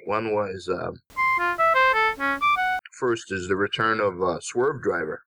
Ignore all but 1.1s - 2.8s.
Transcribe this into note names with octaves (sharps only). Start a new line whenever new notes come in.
C6
F4
E5
C5
A4
C#4
D6
F#5